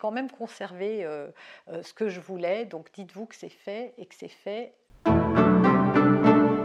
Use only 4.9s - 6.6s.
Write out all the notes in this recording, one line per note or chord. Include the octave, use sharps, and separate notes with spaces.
E2 B2 A3 E4
B2 F#3 A3 D4 A4
C3 G3 C4 G4
C3 G3 D4 A4
B2 A3 D4 A4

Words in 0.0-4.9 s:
quand même conservé euh, euh, ce que je voulais, donc dites-vous que c'est fait et que c'est fait